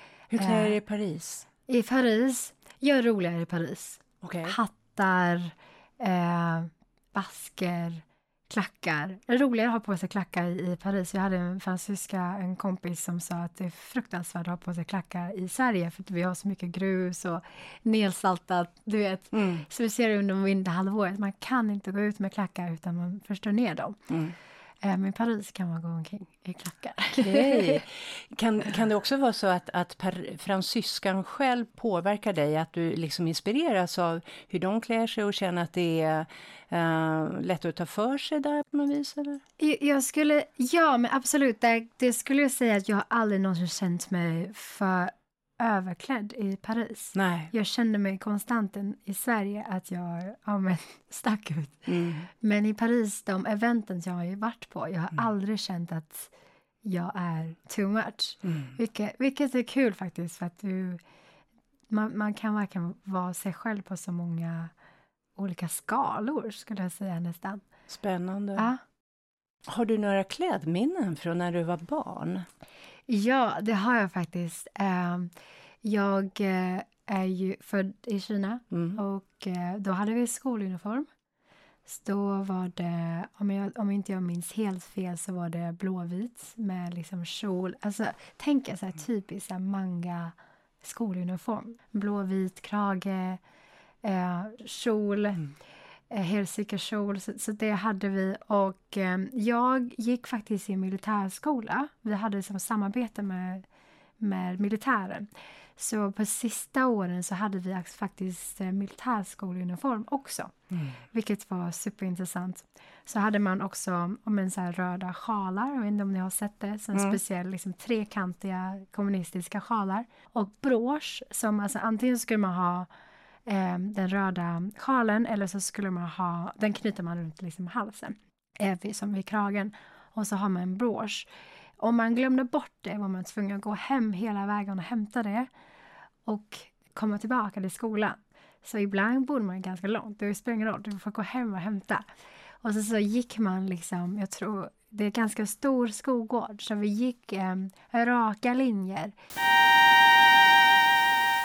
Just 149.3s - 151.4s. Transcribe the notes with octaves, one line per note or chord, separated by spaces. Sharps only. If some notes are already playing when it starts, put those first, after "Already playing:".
G5 A#5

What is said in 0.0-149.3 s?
Hur klär du dig i eh, Paris? I Paris, jag är roligare i Paris. Okay. Hattar, eh, basker, klackar. Det är roligare att ha på sig klackar i Paris. Jag hade en fransyska, en kompis som sa att det är fruktansvärt att ha på sig klackar i Sverige för att vi har så mycket grus och nedsaltat, du vet. Mm. Så vi ser det under vinterhalvåret, man kan inte gå ut med klackar utan man förstör ner dem. Mm. I Paris kan man gå omkring i klackar. Okay. Kan, kan det också vara så att, att per, fransyskan själv påverkar dig? Att du liksom inspireras av hur de klär sig och känner att det är uh, lätt att ta för sig där på något vis? Eller? Jag skulle, ja men absolut, det, det skulle jag säga att jag aldrig någonsin känt mig för överklädd i Paris. Nej. Jag kände mig konstant i Sverige att jag ja, men, stack ut. Mm. Men i Paris, de eventen jag har varit på, jag har mm. aldrig känt att jag är too much. Mm. Vilket, vilket är kul faktiskt, för att du, man, man kan verkligen vara sig själv på så många olika skalor, skulle jag säga nästan. Spännande. Ja. Har du några klädminnen från när du var barn? Ja, det har jag faktiskt. Ehm, jag eh, är ju född i Kina mm. och eh, då hade vi skoluniform. Så då var det, om, jag, om inte jag minns helt fel, så var det blåvit med liksom kjol. Alltså, tänk er så här typiskt så här manga skoluniform. Blåvit krage, eh, kjol. Mm eh, helsikeskjol, så, så det hade vi. Och eh, jag gick faktiskt i militärskola. Vi hade som samarbete med, med militären. Så på sista åren så hade vi faktiskt eh, militärskoleuniform också. Mm. Vilket var superintressant. Så hade man också om en så röda sjalar, jag vet inte om ni har sett det, som mm. speciell liksom, trekantiga kommunistiska sjalar. Och brosch, som alltså antingen skulle man ha eh, den röda sjalen eller så skulle man ha, den knyter man runt liksom halsen, eh, som vid kragen. Och så har man en brosch. Om man glömde bort det var man tvungen att gå hem hela vägen och hämta det och komma tillbaka till skolan. Så ibland bodde man ganska långt, det spelar ingen roll, du får gå hem och hämta. Och så, så gick man liksom, jag tror det är ganska stor skolgård så vi gick eh, raka linjer